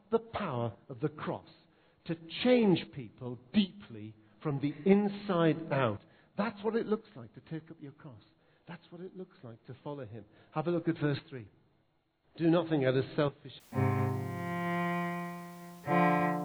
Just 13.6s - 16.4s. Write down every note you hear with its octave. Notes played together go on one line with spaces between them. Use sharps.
G#2 C3
F3
D3 F3